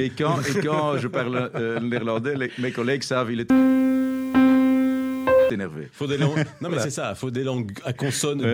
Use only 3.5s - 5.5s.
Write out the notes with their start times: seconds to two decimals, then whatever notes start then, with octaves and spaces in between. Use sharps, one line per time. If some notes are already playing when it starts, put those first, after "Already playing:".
Already playing: C4
4.34 C4
5.27 C5